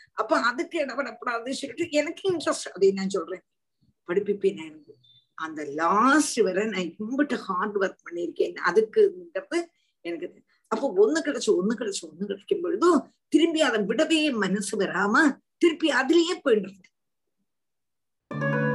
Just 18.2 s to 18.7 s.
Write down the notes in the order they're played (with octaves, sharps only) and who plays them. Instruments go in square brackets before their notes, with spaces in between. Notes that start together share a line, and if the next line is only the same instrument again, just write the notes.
[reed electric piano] D3 A3 C#4 [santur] D5
[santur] C#5
B4